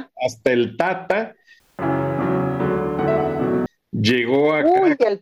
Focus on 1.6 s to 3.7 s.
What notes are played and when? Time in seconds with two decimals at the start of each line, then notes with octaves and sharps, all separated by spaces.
1.79 F#2 C#3 E3
2.18 E2 C#3 F#3
2.59 D2 D3 F#3
2.99 E2 D3 F#3 F#5
3.08 E5
3.18 F#5
3.39 E2 B2 F#3